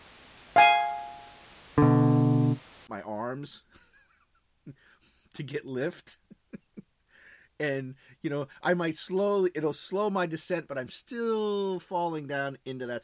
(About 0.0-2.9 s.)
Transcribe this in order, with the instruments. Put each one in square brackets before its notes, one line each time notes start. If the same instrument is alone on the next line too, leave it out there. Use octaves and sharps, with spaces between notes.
[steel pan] F5 G#5
[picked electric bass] B2 D3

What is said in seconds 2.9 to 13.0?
my arms to get lift. And you know i might slowly it'll slow my descent but i'm still falling down into that